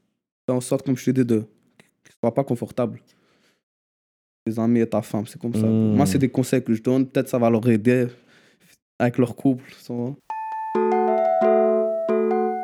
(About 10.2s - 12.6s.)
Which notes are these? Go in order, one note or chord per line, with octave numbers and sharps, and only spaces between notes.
A5
A5
A3 F#4 A4 A5
F#5
E5
E5
F#5
A3 F#4 A4 E5
A3 F#4 A4
F#5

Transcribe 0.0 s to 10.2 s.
faire en sorte, comme je t'ai dit, de qu'ils soient pas confortables. Tes amis et ta femme, c'est comme ça. Mm. Moi, c'est des conseils que je donne. Peut-être ça va leur aider avec leur couple.